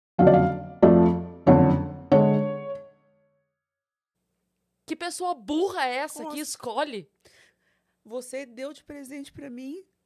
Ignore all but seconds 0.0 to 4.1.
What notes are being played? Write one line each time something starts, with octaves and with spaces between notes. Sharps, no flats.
F#1 F2 D3 F#3 F5
D5
F5
F2 F3 A3 D5
F#1 F2 D3 C#5
D3 G#3 C#5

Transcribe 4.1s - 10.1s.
que pessoa burra é essa que Nossa. escolhe Você deu de presente para mim.